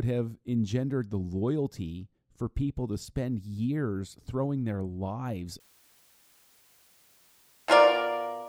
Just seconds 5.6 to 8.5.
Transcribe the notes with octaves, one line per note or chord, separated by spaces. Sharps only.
B2 F4 A#4 D5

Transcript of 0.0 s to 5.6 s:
have engendered the loyalty for people to spend years throwing their lives